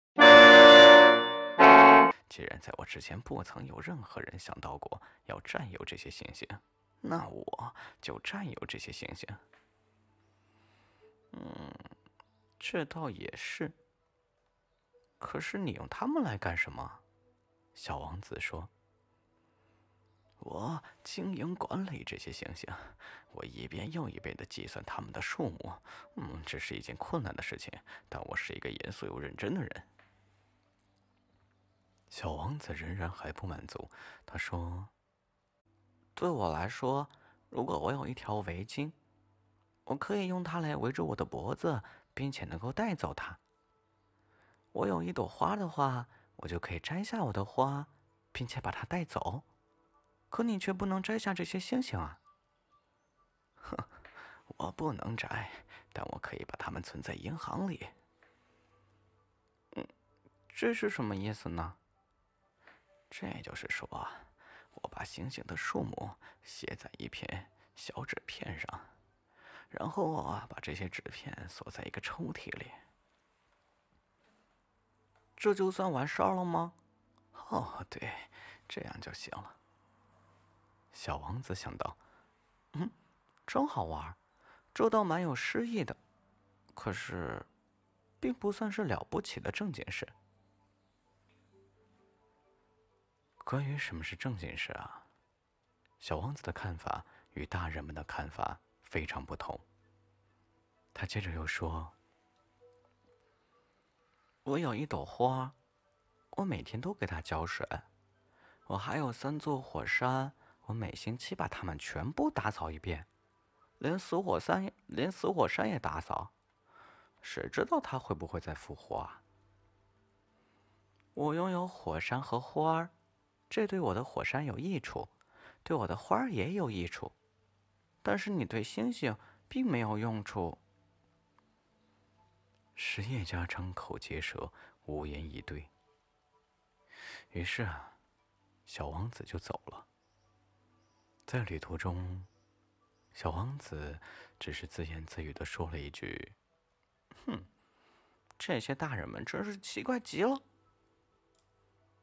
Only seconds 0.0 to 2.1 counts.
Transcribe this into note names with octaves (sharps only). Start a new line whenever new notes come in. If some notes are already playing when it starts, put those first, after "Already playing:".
A#2 F#3 A#3 D4 D5
F3 A3 A#3 C#4 F#4